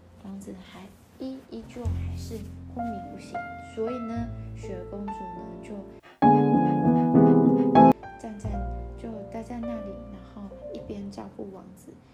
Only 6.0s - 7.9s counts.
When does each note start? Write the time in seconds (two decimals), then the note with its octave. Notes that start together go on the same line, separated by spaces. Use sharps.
6.22 D3 G#3 B3 G#5
6.52 D3 F3 G#3 B3
6.83 E3 B3
7.14 C3 E3 G#3 B3
7.45 C3 G#3 B3
7.75 C3 E3 A3 C4 G#5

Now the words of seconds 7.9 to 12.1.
站在就待在那里，然后一边照顾王子。